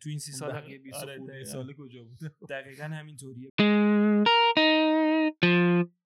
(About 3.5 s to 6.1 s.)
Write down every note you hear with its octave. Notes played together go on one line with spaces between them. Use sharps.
G#3
A#4
D#4
F3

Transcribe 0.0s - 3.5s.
تو این سی سال آره سال کجا بوده؟ دقیقا همینطوریه.